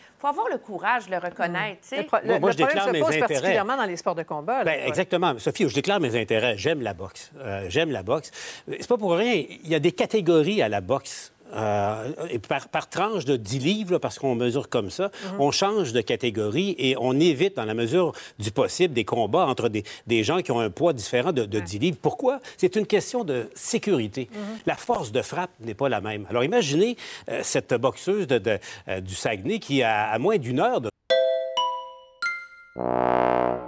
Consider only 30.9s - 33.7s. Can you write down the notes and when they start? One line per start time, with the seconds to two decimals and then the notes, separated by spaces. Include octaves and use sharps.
31.10 C5 E5
31.57 B5
32.22 F6 C7
32.77 B1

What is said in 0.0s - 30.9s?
faut avoir le courage de le reconnaître. tu sais. Le, pro- le- moi, le je déclare problème se mes pose intérêts. particulièrement dans les sports de combat. là. Ben, Ouais. exactement. Sophie, je déclare mes intérêts. J'aime la boxe. Euh, J'aime la boxe. C'est pas pour rien. Il y a des catégories à la boxe. Euh, et par, par tranche de 10 livres, là, parce qu'on mesure comme ça, on change de catégorie et on évite, dans la mesure du possible, des combats entre des, des gens qui ont un poids différent de, de 10 livres. Pourquoi? C'est une question de sécurité. La force de frappe n'est pas la même. Alors imaginez euh, cette boxeuse de, de, euh, du Saguenay qui, à, à moins d'une heure de